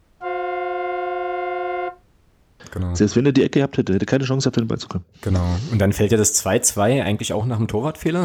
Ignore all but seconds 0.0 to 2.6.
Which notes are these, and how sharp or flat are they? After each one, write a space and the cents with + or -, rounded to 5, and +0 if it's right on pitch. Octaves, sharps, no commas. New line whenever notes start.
F#4 -45 C5 +0 F5 +0